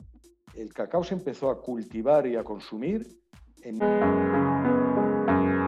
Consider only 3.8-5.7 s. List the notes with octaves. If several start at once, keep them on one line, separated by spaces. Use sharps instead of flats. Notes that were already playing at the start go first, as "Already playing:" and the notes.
Already playing: G#3 B3
F#2
C#3
B3
G#3
F#2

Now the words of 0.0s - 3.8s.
el cacao se empezó a cultivar y a consumir en